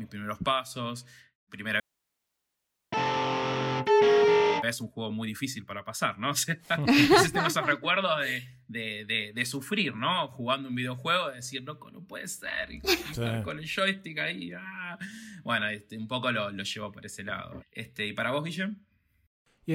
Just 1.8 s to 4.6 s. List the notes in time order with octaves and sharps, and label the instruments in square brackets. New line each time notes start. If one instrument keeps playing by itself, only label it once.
[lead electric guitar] C3 A4
[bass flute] G#4 [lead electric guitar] A4
[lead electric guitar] A#3 C#4
D4 A#4